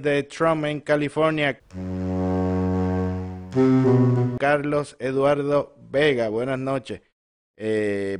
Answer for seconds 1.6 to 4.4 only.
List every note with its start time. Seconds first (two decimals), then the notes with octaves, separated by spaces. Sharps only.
1.73 F#2
3.55 C3
3.85 B2
4.16 B2